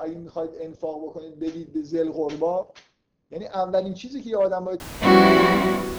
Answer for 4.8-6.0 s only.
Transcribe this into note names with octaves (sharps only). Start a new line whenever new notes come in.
F3 G3 B3 C#4 E4 F#4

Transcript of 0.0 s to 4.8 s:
اگه می‌خواید انفاق بکنید بدید به زل قربا. یعنی اولین چیزی که یه آدم باید